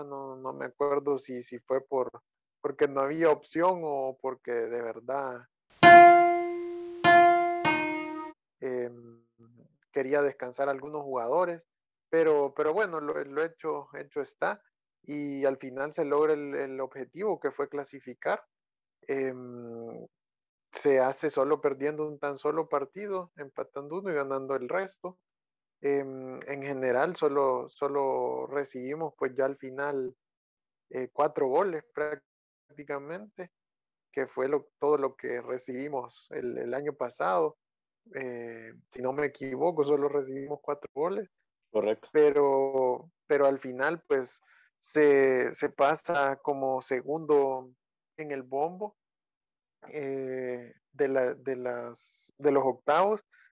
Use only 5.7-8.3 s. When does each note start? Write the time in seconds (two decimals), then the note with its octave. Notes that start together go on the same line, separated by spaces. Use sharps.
5.83 F4
7.04 F4
7.65 D#4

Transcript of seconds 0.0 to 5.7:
No, no, me acuerdo si, si fue por, porque no había opción o porque de verdad